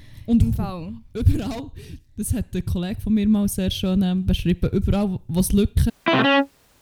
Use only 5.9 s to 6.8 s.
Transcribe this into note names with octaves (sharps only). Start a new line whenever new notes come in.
E4
C3
A3
C#4